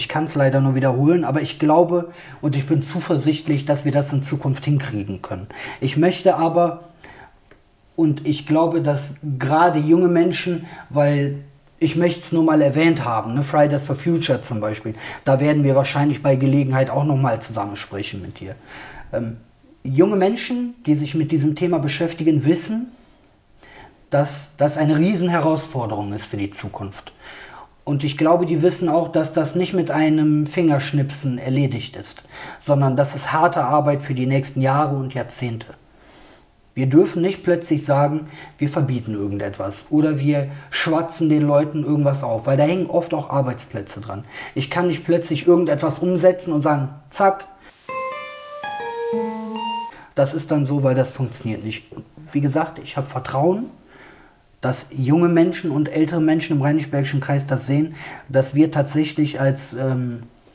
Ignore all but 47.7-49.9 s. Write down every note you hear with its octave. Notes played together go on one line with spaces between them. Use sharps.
C5
D5
G#5
A#4
A3
A#5